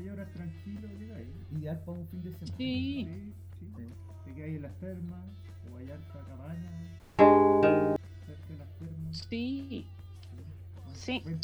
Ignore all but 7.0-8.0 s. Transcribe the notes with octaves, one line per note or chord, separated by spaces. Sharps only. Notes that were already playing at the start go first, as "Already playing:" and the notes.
G2 G#3
D#3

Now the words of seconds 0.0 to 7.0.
horas tranquilo. Ideal para un fin de semana. Sí. Sí, sí. Te en las termas, o hay harta cabaña